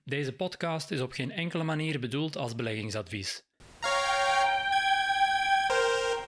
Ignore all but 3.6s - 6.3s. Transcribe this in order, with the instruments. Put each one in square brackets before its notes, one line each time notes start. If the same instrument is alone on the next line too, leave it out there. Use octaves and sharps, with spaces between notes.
[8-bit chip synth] C#5 F5 A#5 [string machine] G5
[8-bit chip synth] G#6
A#4 C5